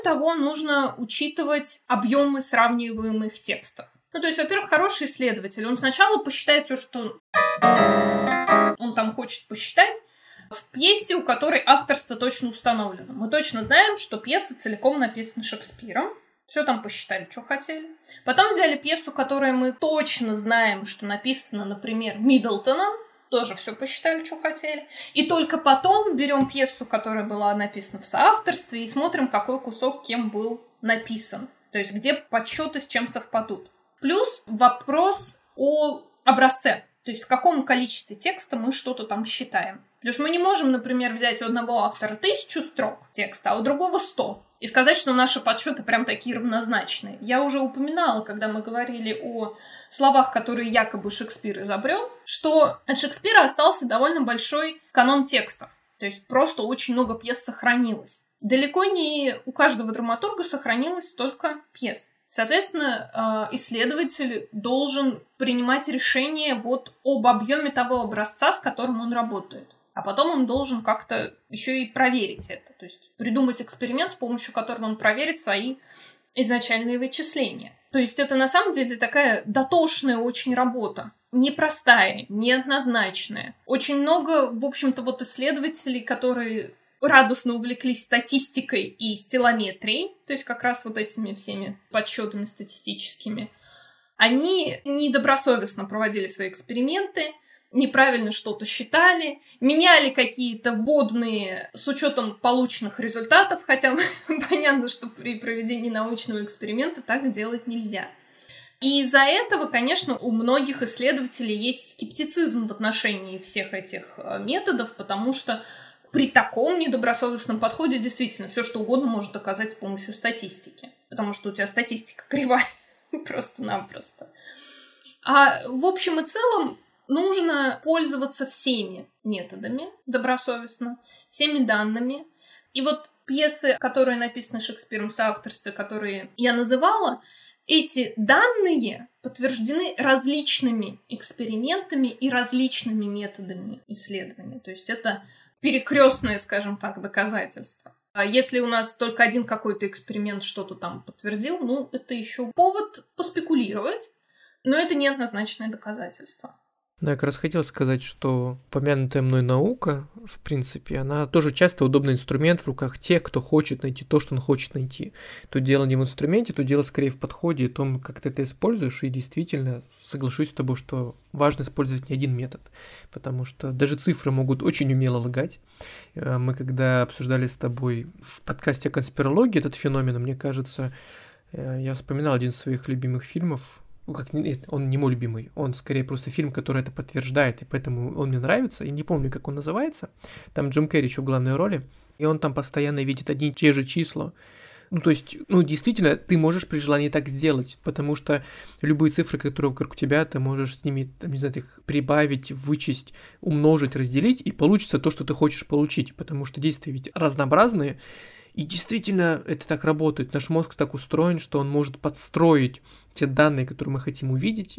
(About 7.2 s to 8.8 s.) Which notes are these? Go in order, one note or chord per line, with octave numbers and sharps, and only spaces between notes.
B4 D5 D#5 G#5
D3 F#3 A#3 D#4
C#2 G2 C#3 E4 A#5 B5
C4 F4
G#3 C#4 D#4 E4 G4